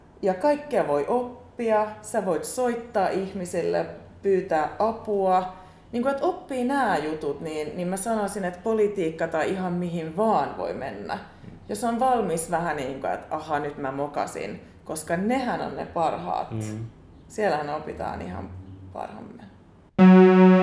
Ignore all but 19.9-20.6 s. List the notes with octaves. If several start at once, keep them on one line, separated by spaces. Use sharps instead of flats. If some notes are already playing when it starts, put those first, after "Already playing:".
F#3